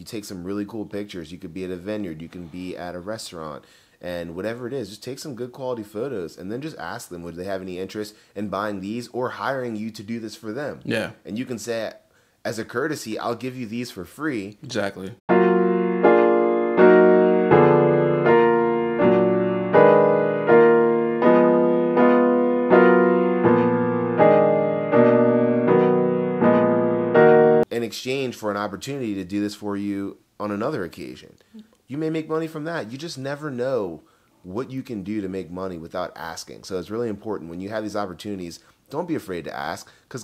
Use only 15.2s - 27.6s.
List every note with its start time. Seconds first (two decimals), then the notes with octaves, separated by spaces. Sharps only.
15.29 F#3 A#3 F4
16.03 A#3 D4 F4 G#4
16.77 F#3 A#3 D#4 F#4 A#4
17.51 D3 F3 B3 D4 G#4
18.25 A#3 F4 A#4
18.99 A#2 F#3 D4
19.73 D#3 G#3 D4 G#4 B4
20.47 D#3 A#3 F4 A#4
21.22 F3 G#3 B3
21.95 G#3 B3 F4
22.70 F#3 B3 F4 A#4
23.44 A#2 F3 B3
24.18 D#3 G#3 D4 G#4
24.92 B2 A#3 D4
25.67 D#3 F#3 B3
26.41 A#2 F3 G#3 B3
27.14 D#3 A#3 D#4 F#4 A#4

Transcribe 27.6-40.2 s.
in exchange for an opportunity to do this for you on another occasion. You may make money from that. You just never know what you can do to make money without asking. So it's really important when you have these opportunities, don't be afraid to ask because